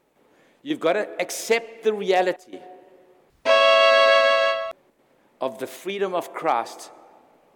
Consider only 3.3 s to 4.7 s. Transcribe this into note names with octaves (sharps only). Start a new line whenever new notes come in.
C#5 E5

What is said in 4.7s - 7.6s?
of the freedom of Christ,